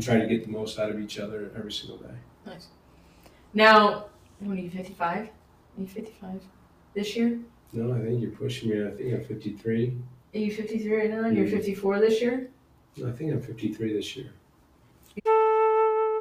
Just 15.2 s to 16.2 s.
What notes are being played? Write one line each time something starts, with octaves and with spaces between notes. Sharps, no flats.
A4